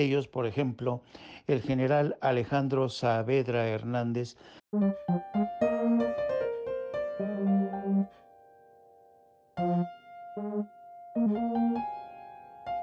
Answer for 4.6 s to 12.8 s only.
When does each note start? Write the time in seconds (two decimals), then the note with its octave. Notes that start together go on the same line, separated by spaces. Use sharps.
4.73 G#3
4.81 G3 D5
5.08 F3 G5
5.34 G#3 F5
5.61 A#3 D#5
6.00 D5
6.18 D5
6.29 C5
6.41 A#4
6.67 C5
6.94 D5
7.19 G3 D#5
7.27 G#3
7.34 G3
7.47 F5
7.73 G5
9.57 F3 F5
10.37 G#3
11.15 A#3 D#5
11.26 G#3
11.35 A#3 F5
11.55 G5
11.76 G#5
12.67 F5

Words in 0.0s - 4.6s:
ellos, por ejemplo, el general Alejandro Saavedra Hernández,